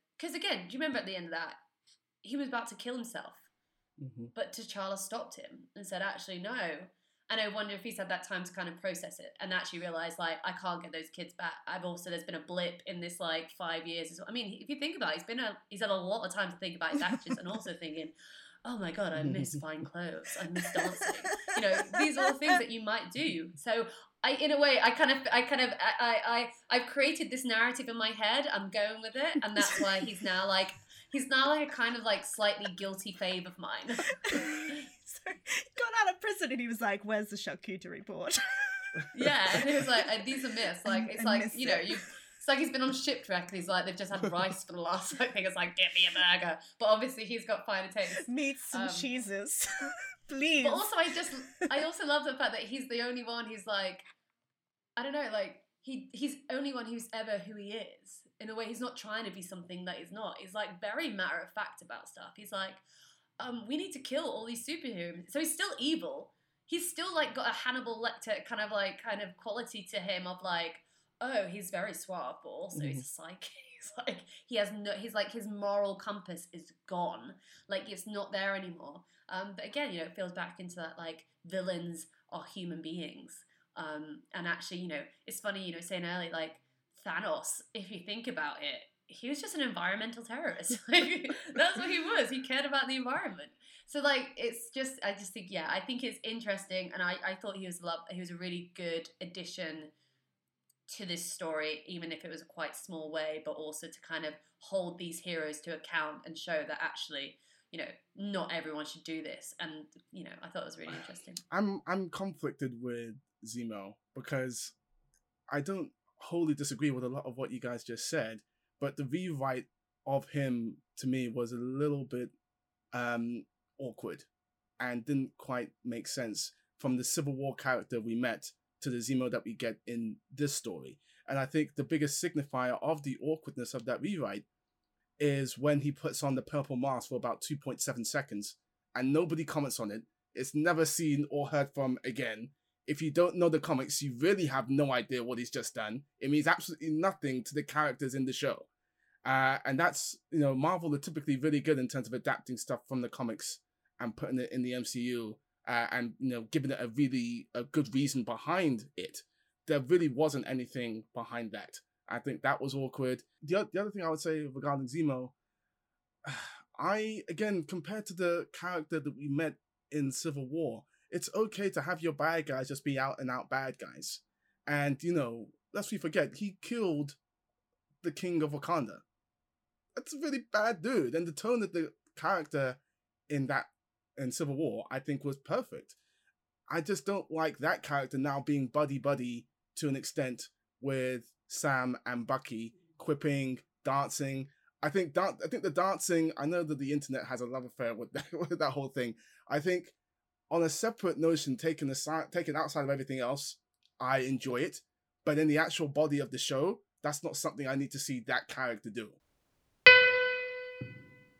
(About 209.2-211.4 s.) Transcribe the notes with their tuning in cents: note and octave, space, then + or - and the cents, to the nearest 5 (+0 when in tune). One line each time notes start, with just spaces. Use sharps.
B4 +25